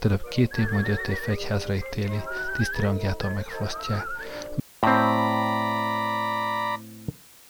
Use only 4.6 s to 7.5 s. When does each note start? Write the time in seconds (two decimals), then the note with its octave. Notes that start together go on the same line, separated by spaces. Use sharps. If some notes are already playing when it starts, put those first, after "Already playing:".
4.83 A2 C4 D5 A#5 B5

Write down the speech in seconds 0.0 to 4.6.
előbb két év, majd öt év fegyházra ítéli, tiszti rangjától megfosztják. A